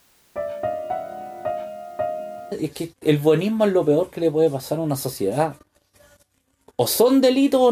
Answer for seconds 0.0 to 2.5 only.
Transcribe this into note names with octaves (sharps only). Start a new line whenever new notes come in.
D5 E5
D#5 F5
E5 F#5
D#5 F5
D#5 F5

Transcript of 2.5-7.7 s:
es que el buenismo es lo peor que le puede pasar a una sociedad. O son delitos o